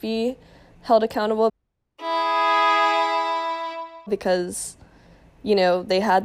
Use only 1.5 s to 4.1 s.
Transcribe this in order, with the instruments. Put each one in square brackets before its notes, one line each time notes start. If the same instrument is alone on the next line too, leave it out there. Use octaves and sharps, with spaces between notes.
[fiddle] E4 [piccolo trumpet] G#4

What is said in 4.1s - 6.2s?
because, you know, they had